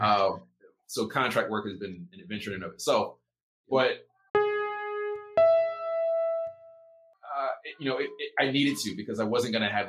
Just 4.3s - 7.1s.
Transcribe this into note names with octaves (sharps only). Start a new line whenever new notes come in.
G#4
E5